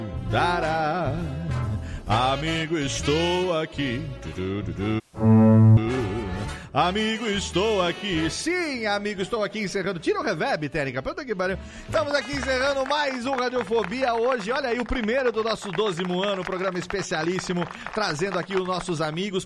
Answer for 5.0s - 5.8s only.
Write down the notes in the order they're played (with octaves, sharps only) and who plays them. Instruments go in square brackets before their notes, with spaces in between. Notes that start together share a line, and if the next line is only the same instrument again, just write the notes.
[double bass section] A2